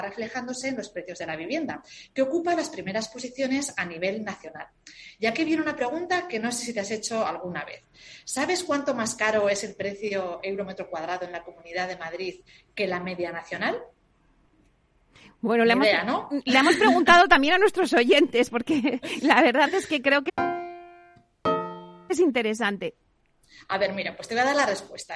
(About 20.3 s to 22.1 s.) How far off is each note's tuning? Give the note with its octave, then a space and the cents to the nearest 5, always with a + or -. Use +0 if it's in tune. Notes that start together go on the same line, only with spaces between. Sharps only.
F4 +0 G5 +0 B5 +25
F3 +0 A4 +20 D#5 +30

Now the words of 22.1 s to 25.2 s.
es interesante. A ver, mira, pues te voy a dar la respuesta.